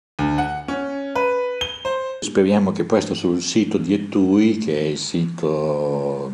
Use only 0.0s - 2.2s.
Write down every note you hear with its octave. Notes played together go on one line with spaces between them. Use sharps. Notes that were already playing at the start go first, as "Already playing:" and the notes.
D2
F#5
C#4
B4
G7
C5